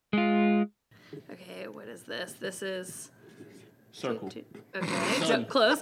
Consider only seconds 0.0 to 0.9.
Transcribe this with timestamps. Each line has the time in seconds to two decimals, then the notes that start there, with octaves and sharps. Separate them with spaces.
0.13 G#3 F4